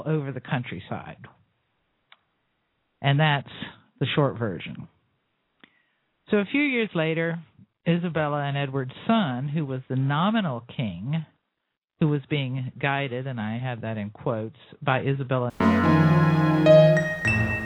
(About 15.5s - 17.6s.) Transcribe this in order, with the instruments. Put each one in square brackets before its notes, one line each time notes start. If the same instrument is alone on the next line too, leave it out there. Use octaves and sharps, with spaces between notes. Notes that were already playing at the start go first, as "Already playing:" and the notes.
[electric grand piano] F#2 [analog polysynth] A3 A#3 B4
[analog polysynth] D#3 F3 G#5
[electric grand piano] D#5
A#6
[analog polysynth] A#1 F2 A2 [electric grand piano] A#6 E7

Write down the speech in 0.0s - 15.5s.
over the countryside. And that's the short version. So a few years later, Isabella and Edward's son, who was the nominal king, who was being guided, and I have that in quotes, by Isabella